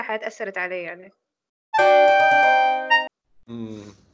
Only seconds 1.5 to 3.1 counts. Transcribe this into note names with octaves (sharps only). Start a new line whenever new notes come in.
A5
D4 F#4 G5
F#4
D#4
D4
C4 D#4
A#5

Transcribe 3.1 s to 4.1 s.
مم.